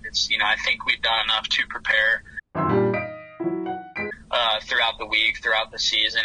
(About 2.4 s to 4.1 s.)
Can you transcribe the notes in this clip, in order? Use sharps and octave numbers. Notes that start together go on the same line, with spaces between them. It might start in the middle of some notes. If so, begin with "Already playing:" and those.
G#1 F#2 E5 C6 E6
A#2 G3 D4
D#5 F5 B6 D7
F#3 E4
F#5
G#3 B6 D7